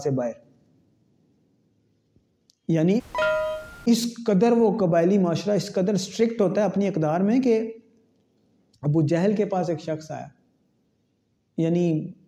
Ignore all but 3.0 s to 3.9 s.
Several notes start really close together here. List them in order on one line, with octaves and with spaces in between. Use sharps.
B5 D#5 F6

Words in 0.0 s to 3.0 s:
سے باہر یعنی